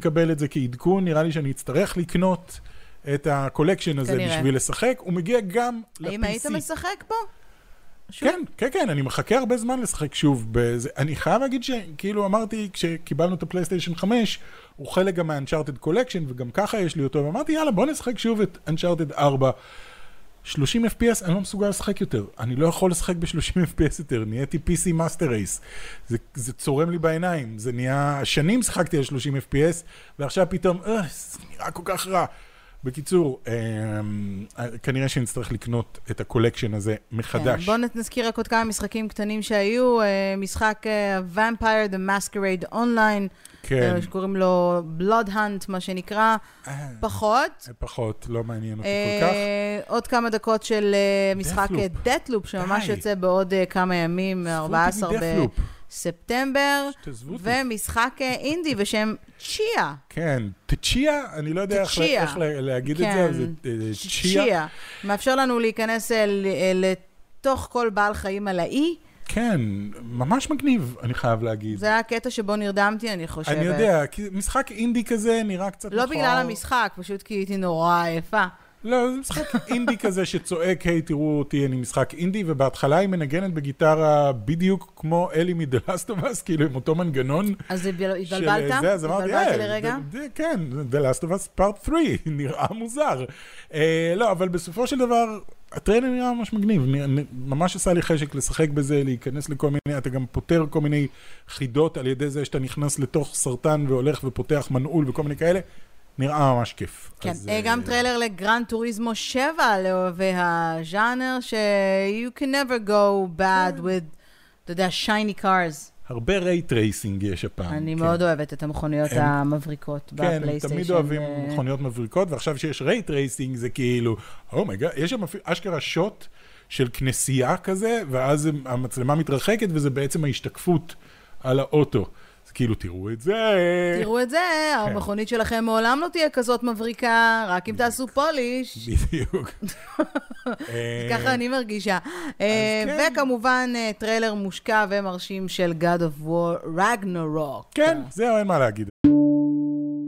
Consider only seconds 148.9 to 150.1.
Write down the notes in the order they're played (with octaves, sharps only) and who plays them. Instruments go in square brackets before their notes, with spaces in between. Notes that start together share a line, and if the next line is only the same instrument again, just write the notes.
[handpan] D4